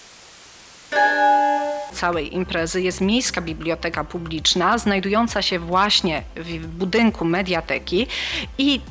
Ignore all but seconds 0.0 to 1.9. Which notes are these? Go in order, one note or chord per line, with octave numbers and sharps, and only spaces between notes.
D4 G#5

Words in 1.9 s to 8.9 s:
całej imprezy jest Miejska Biblioteka Publiczna, znajdująca się właśnie w budynku mediateki i